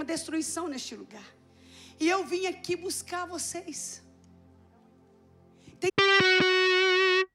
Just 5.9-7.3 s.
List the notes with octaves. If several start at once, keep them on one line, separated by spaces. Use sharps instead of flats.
G4
F#4
F#4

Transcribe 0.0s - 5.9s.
destruição neste lugar. E eu vim aqui buscar vocês. Tem